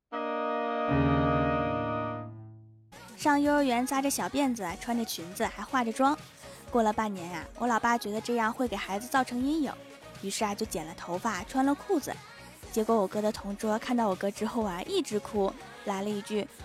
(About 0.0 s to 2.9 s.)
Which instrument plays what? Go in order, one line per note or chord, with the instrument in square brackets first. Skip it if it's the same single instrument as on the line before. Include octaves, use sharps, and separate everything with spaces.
[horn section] A#3 D4 D#5
[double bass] D#2 C#3
A2